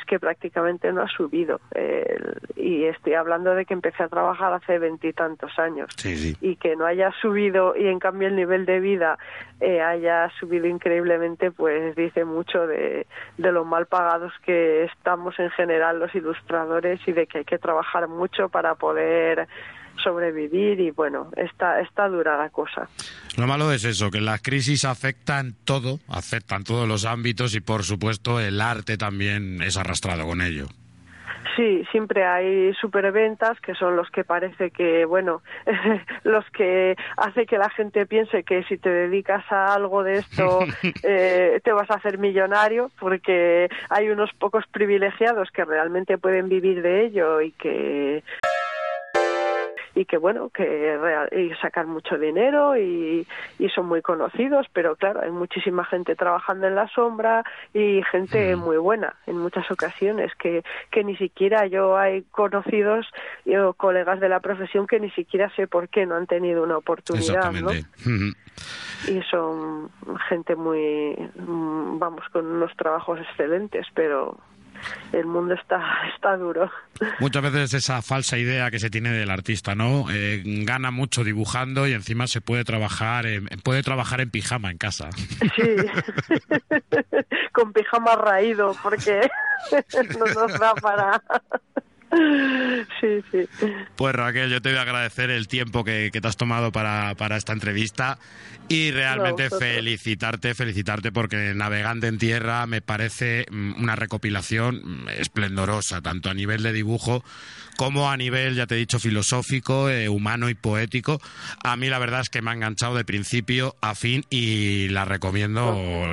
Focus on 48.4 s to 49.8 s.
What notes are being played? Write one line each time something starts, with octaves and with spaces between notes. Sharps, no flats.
C#5 D#5 F5 E6 G#6 A6
F4 A4 B4 C5 D5 G5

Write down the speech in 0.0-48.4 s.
que prácticamente no ha subido. y estoy hablando de que empecé a trabajar hace veintitantos años y que no haya subido y en cambio el nivel de vida eh, haya subido increíblemente, pues dice mucho de, de lo mal pagados que estamos en general los ilustradores y de que hay que trabajar mucho para poder sobrevivir y bueno, está, está dura la cosa. Lo malo es eso, que las crisis afectan todo, afectan todos los ámbitos y por supuesto el arte también es arrastrado con ello. Sí, siempre hay superventas que son los que parece que, bueno, los que hace que la gente piense que si te dedicas a algo de esto eh, te vas a hacer millonario, porque hay unos pocos privilegiados que realmente pueden vivir de ello y que,